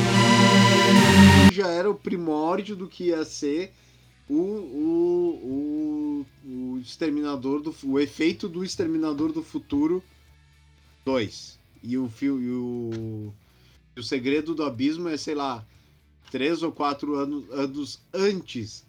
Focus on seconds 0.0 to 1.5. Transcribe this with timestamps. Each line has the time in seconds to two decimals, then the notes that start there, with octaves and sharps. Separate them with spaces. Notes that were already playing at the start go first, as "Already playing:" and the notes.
Already playing: A#2 G3
0.14 B5
0.95 F#2 C#3 G3 A#5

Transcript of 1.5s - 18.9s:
já era o primórdio do que ia ser o, o, o, o exterminador do o efeito do exterminador do futuro 2. E o fio e o o segredo do abismo é, sei lá, três ou quatro anos, anos antes